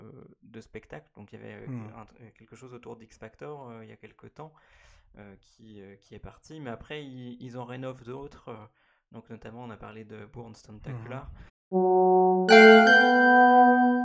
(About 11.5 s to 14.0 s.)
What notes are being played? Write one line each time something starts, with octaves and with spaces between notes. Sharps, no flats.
F#3
A3 F5 G5 F#6
B3 G6